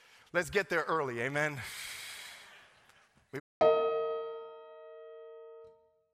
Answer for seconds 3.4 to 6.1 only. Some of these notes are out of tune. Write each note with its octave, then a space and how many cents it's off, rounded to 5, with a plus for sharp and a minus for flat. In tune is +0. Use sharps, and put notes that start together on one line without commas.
A#4 -35 D#5 +25